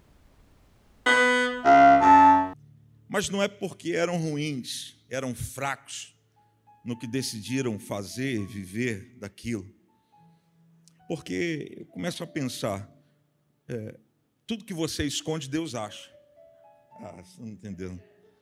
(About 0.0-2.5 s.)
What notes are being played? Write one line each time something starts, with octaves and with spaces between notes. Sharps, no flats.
B3
C#2 F5
F#2 A5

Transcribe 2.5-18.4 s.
Mas não é porque eram ruins, eram fracos no que decidiram fazer, viver daquilo. Porque eu começo a pensar, é, tudo que você esconde, Deus acha. Ah, você não entendeu?